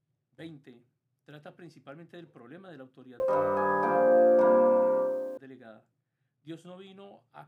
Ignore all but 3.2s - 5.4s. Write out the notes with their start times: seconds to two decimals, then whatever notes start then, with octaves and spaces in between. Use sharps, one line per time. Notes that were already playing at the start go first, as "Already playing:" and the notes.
Already playing: C5
3.28 G2 D#3 G3 D#5
3.57 G#5
3.83 D3 F3 A#3 G5
4.38 C3 G3 A#3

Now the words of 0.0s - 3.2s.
20 trata principalmente del problema de la autoridad